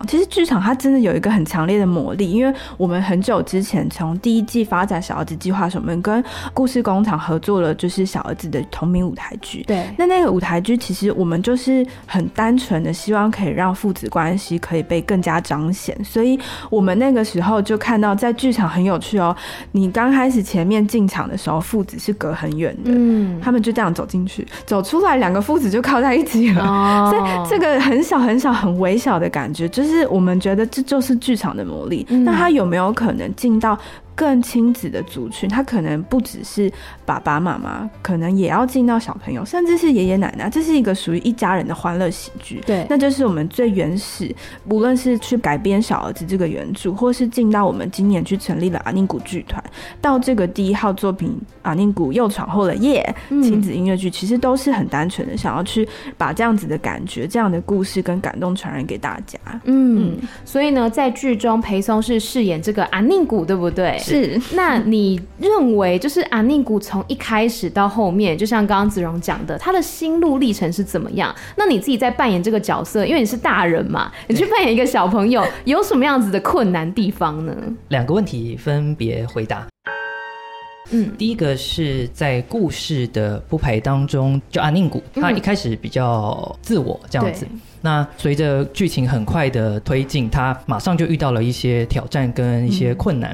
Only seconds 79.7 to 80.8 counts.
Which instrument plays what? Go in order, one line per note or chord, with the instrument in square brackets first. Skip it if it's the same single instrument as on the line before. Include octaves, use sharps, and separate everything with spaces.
[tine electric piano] A4 C#5 G#5 [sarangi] A#5 [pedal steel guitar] G6